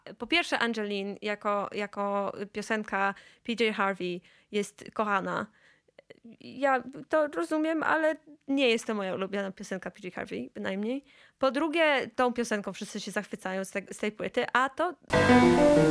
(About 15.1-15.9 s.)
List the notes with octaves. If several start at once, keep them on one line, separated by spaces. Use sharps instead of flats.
G1
B3
F3
D4
D#3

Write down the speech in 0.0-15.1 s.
po pierwsze Angeline jako, jako piosenka PJ Harvey jest kochana. Ja to rozumiem, ale nie jest to moja ulubiona piosenka PJ Harvey, bynajmniej. Po drugie, tą piosenką wszyscy się zachwycają z, te, z tej płyty, a to